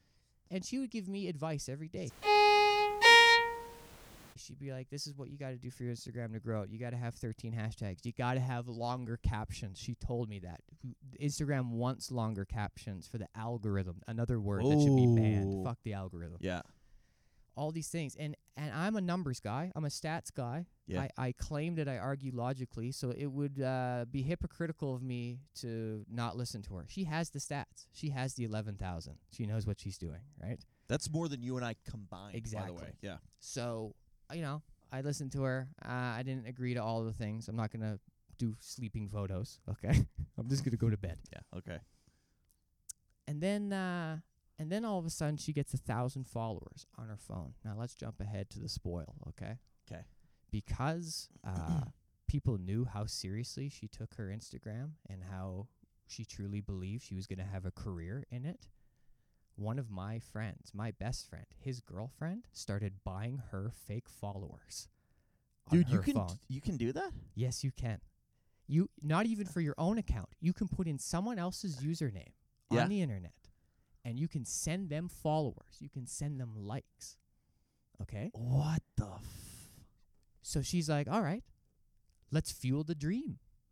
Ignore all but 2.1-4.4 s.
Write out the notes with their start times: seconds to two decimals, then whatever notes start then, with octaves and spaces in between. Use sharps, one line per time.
2.24 G#4
3.02 A#4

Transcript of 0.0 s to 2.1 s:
And she would give me advice every day.